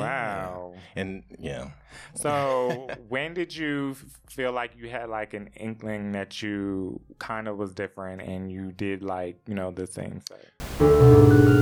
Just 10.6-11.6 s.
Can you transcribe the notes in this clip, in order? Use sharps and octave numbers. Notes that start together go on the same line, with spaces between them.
D2
B2
G#2
F#6
F6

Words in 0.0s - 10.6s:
wow. And yeah. So when did you feel like you had like an inkling that you kind of was different and you did like, you know, the same sex?